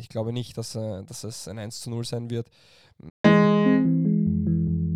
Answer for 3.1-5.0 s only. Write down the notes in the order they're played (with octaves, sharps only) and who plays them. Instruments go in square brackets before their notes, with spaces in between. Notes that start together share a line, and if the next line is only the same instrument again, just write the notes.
[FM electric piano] E3 [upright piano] G#3
[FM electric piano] E3
C4
E3
G#3
F2
E3
F2